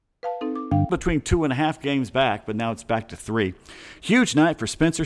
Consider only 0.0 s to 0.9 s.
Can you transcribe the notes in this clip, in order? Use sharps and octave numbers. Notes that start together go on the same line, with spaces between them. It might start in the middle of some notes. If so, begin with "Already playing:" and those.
B4 F5 A5
C4 D#4 A4
D6
G2 D3 F5 G5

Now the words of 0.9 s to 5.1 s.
between two and a half games back, but now it's back to three. Huge night for Spencer